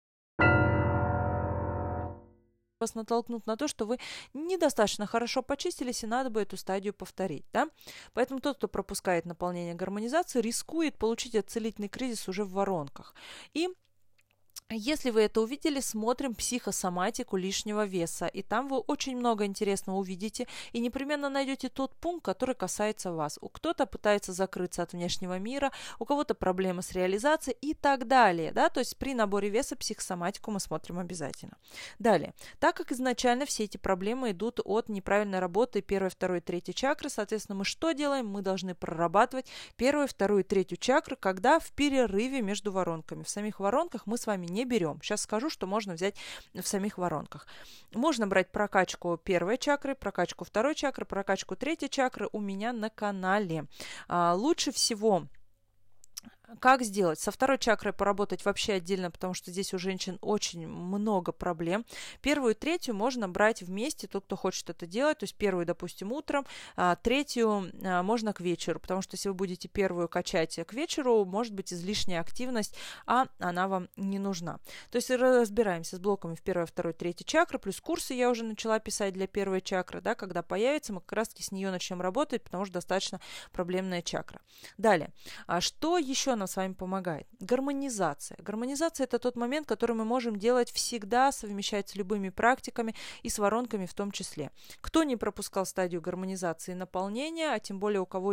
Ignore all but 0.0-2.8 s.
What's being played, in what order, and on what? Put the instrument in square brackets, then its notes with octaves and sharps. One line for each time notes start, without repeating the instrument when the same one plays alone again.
[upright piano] F1 A#1 G#2 F6 B6 E7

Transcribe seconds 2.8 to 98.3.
вас натолкнут на то, что вы недостаточно хорошо почистились, и надо бы эту стадию повторить, да. Поэтому тот, кто пропускает наполнение гармонизации, рискует получить отцелительный кризис уже в воронках. И если вы это увидели, смотрим психосоматику лишнего веса, и там вы очень много интересного увидите и непременно найдете тот пункт, который касается вас. У кто-то пытается закрыться от внешнего мира, у кого-то проблемы с реализацией и так далее. Да? То есть при наборе веса психосоматику мы смотрим обязательно. Далее. Так как изначально все эти проблемы идут от неправильной работы первой, второй, третьей чакры, соответственно, мы что делаем? Мы должны прорабатывать первую, вторую, третью чакры, когда в перерыве между воронками. В самих воронках мы с вами не не берем. Сейчас скажу, что можно взять в самих воронках. Можно брать прокачку первой чакры, прокачку второй чакры, прокачку третьей чакры у меня на канале. А, лучше всего как сделать? Со второй чакрой поработать вообще отдельно, потому что здесь у женщин очень много проблем. Первую и третью можно брать вместе, тот, кто хочет это делать. То есть первую, допустим, утром, а третью а, можно к вечеру, потому что если вы будете первую качать к вечеру, может быть излишняя активность, а она вам не нужна. То есть разбираемся с блоками в первой, второй, третьей чакры, плюс курсы я уже начала писать для первой чакры, да, когда появится, мы как раз-таки с нее начнем работать, потому что достаточно проблемная чакра. Далее, а что еще нам с вами помогает? Гармонизация. Гармонизация– это тот момент, который мы можем делать всегда, совмещать с любыми практиками и с воронками в том числе. Кто не пропускал стадию гармонизации наполнения, а тем более у кого